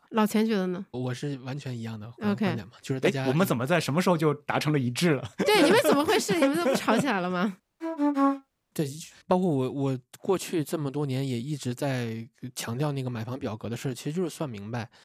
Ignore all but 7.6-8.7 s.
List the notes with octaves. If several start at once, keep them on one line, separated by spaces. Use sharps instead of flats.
E4
D4
C#4